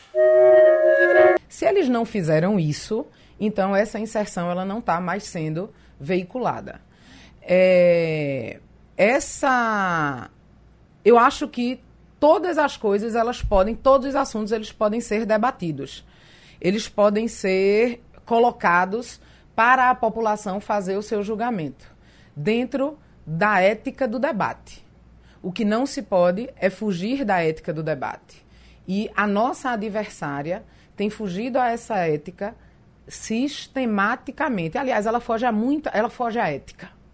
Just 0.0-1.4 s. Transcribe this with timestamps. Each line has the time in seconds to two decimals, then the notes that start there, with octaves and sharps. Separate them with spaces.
0.14 F#4 D#5
0.31 F#4
0.48 F4
0.63 C#5
0.81 F4 C#5
0.97 F4
1.07 C#5
1.14 F#4 D#5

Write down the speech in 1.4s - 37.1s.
Se eles não fizeram isso, então essa inserção ela não está mais sendo veiculada. É, essa, eu acho que todas as coisas elas podem, todos os assuntos eles podem ser debatidos. Eles podem ser colocados para a população fazer o seu julgamento dentro da ética do debate. O que não se pode é fugir da ética do debate. E a nossa adversária tem fugido a essa ética sistematicamente. Aliás, ela foge a muita, ela foge à ética.